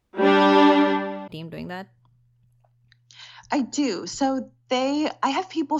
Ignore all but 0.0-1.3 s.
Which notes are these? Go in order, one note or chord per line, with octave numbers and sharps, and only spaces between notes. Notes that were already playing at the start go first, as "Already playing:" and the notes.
G3 D4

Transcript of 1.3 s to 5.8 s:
team doing that I do. So they I have people